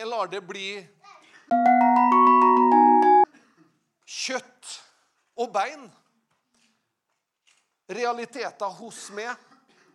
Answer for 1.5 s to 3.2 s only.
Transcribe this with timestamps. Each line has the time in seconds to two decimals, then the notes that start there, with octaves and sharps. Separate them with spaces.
1.51 B3 F5
1.66 B3 F#5
1.81 B3 A#5
1.96 B3 B5
2.11 F#4 C#6
2.27 B3 B5
2.42 F#4 A#5
2.57 B3 A#5
2.72 D#4 G#5
2.87 F#4
3.03 F#4 G#5